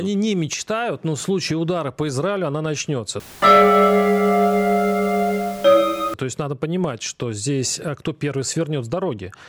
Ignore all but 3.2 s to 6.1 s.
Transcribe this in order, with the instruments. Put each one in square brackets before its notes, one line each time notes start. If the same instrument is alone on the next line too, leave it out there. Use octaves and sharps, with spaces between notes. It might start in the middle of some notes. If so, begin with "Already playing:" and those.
[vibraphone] G3 G#4 C#5 [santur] D5 E5 D6 [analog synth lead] F5
[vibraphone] E4 D5 [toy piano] C#5 [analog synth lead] D#6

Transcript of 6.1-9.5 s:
То есть надо понимать, что здесь э, кто первый свернет с дороги.